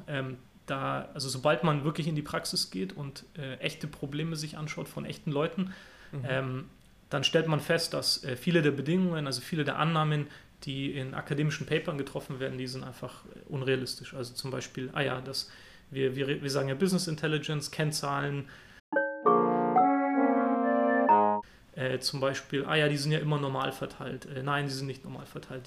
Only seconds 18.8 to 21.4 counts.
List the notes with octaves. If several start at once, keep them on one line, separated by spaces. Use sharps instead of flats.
D#4 C#5
D3 F3 A#3 G#4 C#6
C#4 F#5 E6
A#3 C4
D5
G#2 G#3 A#5